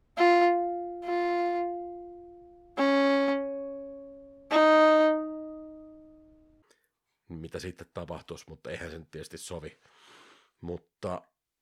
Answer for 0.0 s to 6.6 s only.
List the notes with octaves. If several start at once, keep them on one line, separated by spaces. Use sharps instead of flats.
F4
F4
C#4
D#4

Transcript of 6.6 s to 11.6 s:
mitä sitten tapahtuisi, mutta eihän se tietysti sovi. Mutta